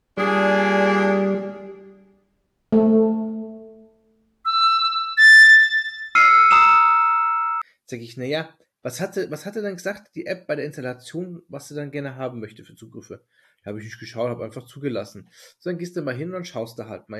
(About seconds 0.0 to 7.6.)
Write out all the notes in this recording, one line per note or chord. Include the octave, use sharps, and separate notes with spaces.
A#2 G3 D4 G#4
A3
E6
A6
E6 F6 C7 C#7 D#7
A#5 D#6 E6 E7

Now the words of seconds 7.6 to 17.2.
Sag ich, na ja, was hatte, was hatte dann gesagt, die App bei der Installation, was sie dann gerne haben möchte für Zugriffe? Da habe ich nicht geschaut, habe einfach zugelassen. So, dann gehst du mal hin und schaust da halt mal.